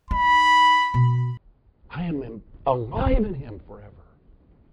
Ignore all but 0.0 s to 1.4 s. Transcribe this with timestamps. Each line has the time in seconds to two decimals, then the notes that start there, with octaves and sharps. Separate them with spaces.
0.11 D#4 B5
0.94 B2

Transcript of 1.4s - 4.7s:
I am alive in Him forever.